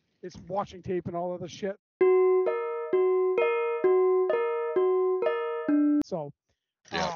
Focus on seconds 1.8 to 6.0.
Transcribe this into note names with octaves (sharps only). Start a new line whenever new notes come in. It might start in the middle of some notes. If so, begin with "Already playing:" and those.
F#4
A#4 D#5
F#4
A#4 D#5
F#4
A#4 D#5
F#4
A#4 D#5
D4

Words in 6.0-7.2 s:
So Yeah.